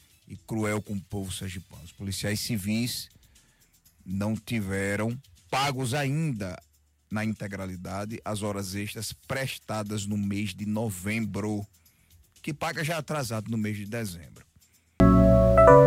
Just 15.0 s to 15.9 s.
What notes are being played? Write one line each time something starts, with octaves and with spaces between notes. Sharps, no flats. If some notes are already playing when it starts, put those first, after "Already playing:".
Already playing: B1 A#2 F#3 C#4 C#5 E5
E5
C#3 B4 D5